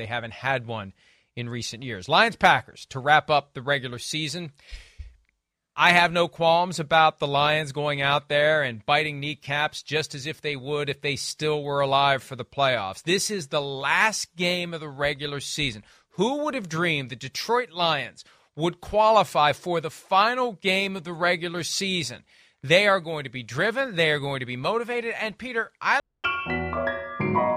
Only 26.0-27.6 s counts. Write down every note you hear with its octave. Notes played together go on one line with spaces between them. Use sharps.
C#6 F6 D7 E7 F#7 G7
E2 F#4 B6
C#5 E5 D6
G#6 A#6
G1 G#2 F#3 C7 D7
D#5 F#5 A#5 B5 C#6